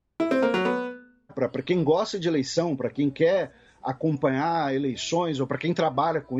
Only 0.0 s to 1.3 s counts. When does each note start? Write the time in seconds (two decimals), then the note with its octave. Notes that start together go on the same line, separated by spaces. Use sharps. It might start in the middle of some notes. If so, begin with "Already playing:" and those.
0.20 E4
0.31 C4
0.42 A#3
0.54 F#3
0.65 B3